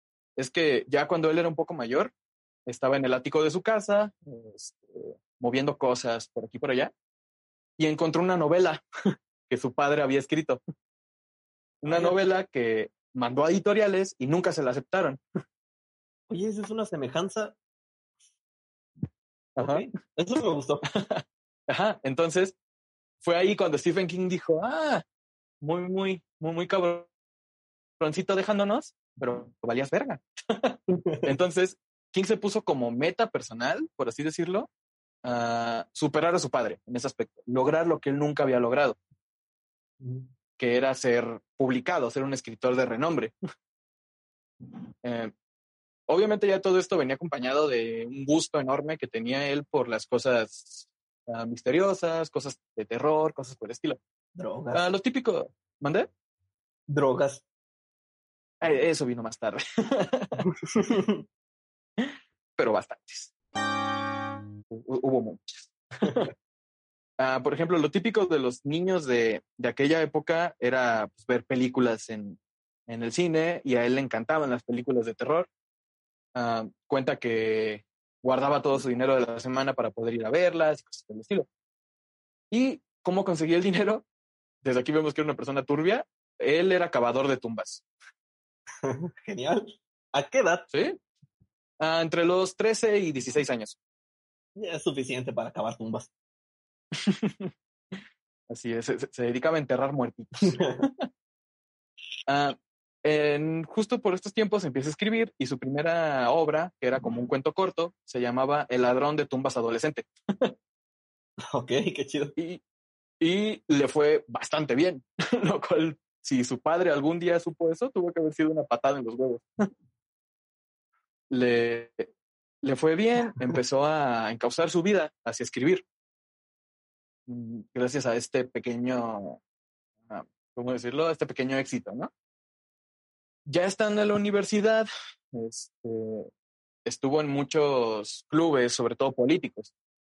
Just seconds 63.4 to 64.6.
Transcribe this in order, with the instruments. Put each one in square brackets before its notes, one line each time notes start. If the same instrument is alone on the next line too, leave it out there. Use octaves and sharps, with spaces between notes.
[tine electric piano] G#2 [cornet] C#4 [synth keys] G5 G6 A#6 [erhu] D6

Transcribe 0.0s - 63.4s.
es que ya cuando él era un poco mayor, estaba en el ático de su casa, este, moviendo cosas por aquí y por allá, y encontró una novela que su padre había escrito. Una novela que mandó a editoriales y nunca se la aceptaron. Oye, esa es una semejanza. Ajá. Ok, Eso me gustó. Ajá. Entonces, fue ahí cuando Stephen King dijo, ah, muy, muy, muy, muy cabroncito dejándonos, pero valías verga. Entonces, King se puso como meta personal, por así decirlo, a superar a su padre en ese aspecto, lograr lo que él nunca había logrado, que era ser publicado, ser un escritor de renombre. Eh, obviamente ya todo esto venía acompañado de un gusto enorme que tenía él por las cosas ah, misteriosas, cosas de terror, cosas por el estilo. Drogas. Ah, lo típico, ¿mandé? Drogas. Eh, Eso vino más tarde, pero bastantes.